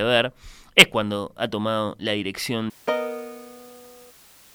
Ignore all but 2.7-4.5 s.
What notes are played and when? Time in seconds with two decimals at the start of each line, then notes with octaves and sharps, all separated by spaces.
2.87 B3 A#4 D#5